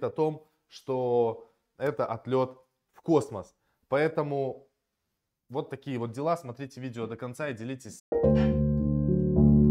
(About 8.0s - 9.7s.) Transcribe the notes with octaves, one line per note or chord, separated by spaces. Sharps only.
A#4
D2 C5
D2
D3
F#3
D2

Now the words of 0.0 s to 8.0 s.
о том, что это отлет в космос. Поэтому вот такие вот дела. Смотрите видео до конца и делитесь